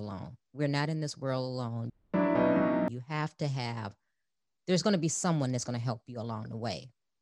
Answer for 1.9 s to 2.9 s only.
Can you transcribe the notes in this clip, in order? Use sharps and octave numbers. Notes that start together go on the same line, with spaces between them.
F#3 D4 E4
B2 C#4 D#4
F#3